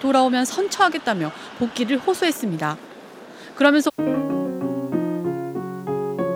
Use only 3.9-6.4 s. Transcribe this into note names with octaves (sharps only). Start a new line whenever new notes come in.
D#3 D#4
C4
C#4
F#3 C#4
C4
C3 C#4
F3 D#4
C#3 F4
F#3 F#4
C#3 G#4
F3 C#5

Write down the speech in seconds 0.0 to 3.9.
돌아오면 선처하겠다며 복귀를 호소했습니다. 그러면서